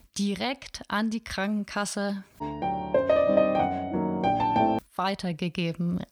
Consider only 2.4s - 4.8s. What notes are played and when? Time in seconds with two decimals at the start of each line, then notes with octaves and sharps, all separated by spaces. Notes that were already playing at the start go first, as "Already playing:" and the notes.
Already playing: D2 A#5
2.62 D3 F#3 G5
2.94 F#2 C5
3.09 D#5
3.16 D5
3.27 D#3 G3 C4
3.37 D#5
3.55 G5
3.59 F#2 F#5
3.91 D#3 F#3 A#3
4.24 A#1 G5
4.40 A5
4.56 A2 A3 C4 G5